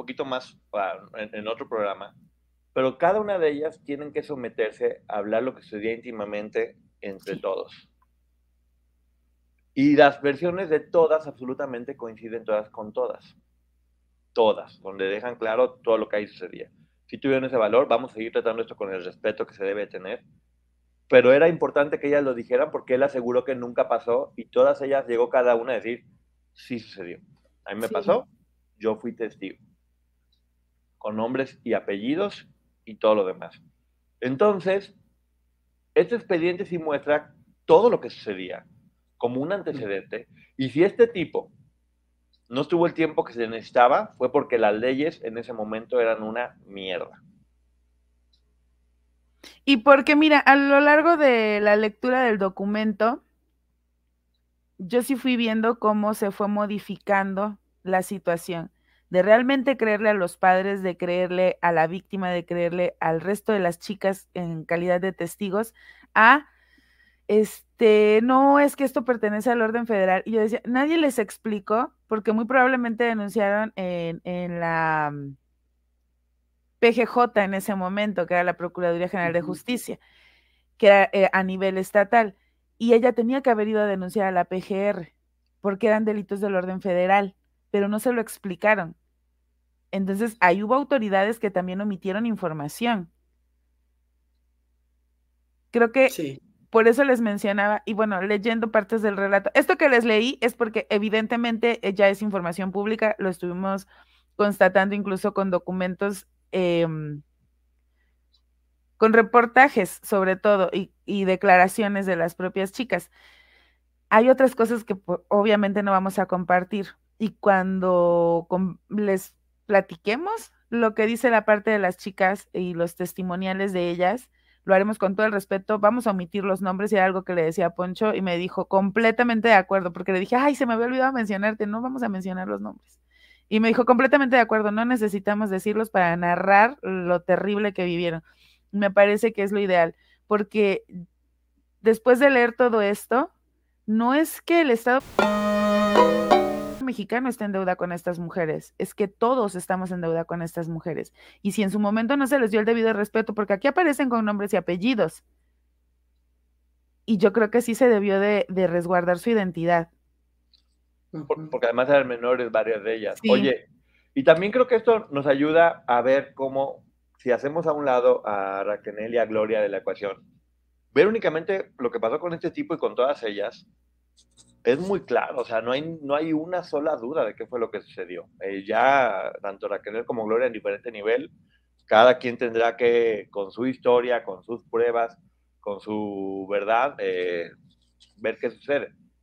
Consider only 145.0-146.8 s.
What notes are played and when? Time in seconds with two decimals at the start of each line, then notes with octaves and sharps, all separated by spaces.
145.19 G#3 A#4 D#5 A5
145.95 E3 B4 C5
146.31 D3 F#4 G5